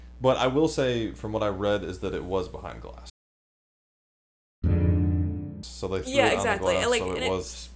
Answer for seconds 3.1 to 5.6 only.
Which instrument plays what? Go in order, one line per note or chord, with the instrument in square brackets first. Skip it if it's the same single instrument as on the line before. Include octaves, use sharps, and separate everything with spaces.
[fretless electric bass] F2 G#2 D3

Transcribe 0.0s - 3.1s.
but I will say, from what I read, is that it was behind glass.